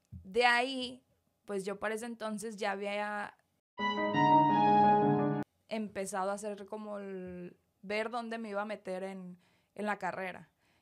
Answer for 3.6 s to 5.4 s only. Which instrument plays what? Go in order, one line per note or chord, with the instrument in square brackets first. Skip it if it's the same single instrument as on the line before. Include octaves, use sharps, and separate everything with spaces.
[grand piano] G#3 [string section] B5
[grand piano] D#4
[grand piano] D3 [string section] A#5
[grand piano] D#4
[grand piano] G#3 [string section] G#5
[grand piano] G#3
G#3
D3
D4